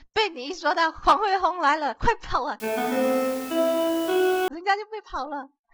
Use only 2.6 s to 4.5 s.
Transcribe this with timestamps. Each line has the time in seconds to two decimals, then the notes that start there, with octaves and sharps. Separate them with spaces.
2.62 A3
2.77 B3
2.92 C4
3.51 E4
4.08 F#4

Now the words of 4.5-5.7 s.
人家就被跑了，